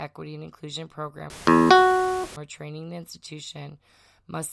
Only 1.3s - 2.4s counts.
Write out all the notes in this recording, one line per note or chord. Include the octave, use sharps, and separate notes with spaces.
E2
F#4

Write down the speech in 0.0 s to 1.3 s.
equity, and inclusion program